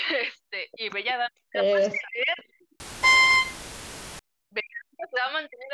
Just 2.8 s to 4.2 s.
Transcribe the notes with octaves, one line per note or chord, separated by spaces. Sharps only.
C6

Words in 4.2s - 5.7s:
Se va a mantener